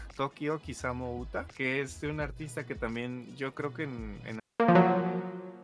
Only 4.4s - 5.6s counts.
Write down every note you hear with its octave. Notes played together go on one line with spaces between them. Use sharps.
A#3
F3
F#3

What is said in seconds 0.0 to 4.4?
Tokyo Kisamo Uta, que es de un artista que también yo creo que en, en